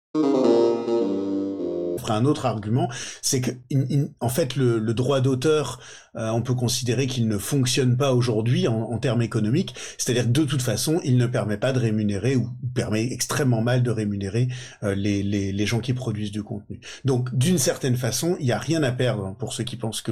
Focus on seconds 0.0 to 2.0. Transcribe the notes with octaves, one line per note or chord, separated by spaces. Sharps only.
D#3
C#3
C3
A#2
A#2
G2
F2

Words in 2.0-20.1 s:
ferait un autre argument, c'est que en fait le, le droit d'auteur, on peut considérer qu'il ne fonctionne pas aujourd'hui en, en, termes économiques, c'est-à-dire que de toute façon, il ne permet pas de rémunérer ou permet extrêmement mal de rémunérer les, les, les gens qui produisent du contenu. Donc d'une certaine façon, il n'y a rien à perdre pour ceux qui pensent que